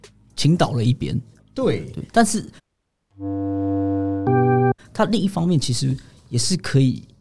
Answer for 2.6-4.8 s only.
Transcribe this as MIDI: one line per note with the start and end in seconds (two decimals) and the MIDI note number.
3.14 4.68 43
4.27 4.71 47
4.27 4.71 67